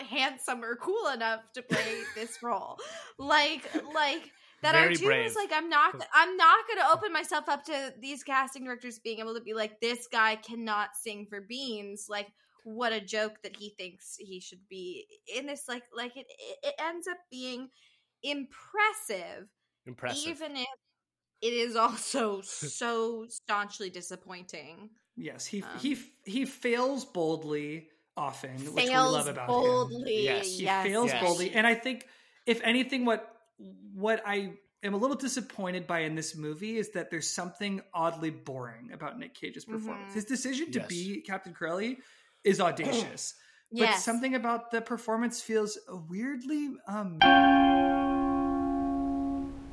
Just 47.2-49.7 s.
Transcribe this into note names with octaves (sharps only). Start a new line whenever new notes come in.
C#4 F4 G5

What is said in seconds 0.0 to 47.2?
handsome or cool enough to play this role. Like like that Very Arturo brave. was like I'm not I'm not going to open myself up to these casting directors being able to be like this guy cannot sing for beans like what a joke that he thinks he should be in this like like it, it ends up being impressive impressive. even if it is also so staunchly disappointing. Yes, he Um, he he fails boldly often, which we love about him. boldly. Yes. He yes. fails Yes. boldly, and I think if anything, what what I am a little disappointed by in this movie is that there's something oddly boring about Nick Cage's performance. Mhm. His decision to Yes. be Captain Corelli is audacious. But Yes. something about the performance feels weirdly um,